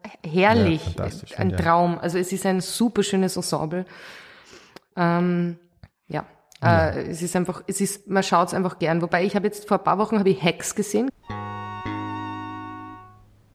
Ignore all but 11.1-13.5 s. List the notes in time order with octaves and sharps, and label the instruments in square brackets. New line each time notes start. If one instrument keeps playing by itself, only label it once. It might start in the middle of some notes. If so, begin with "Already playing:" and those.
[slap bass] G#2 [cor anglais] F#4 [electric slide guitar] B4 G#5 [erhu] A#5
[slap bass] G#2 [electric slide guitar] C4 D#4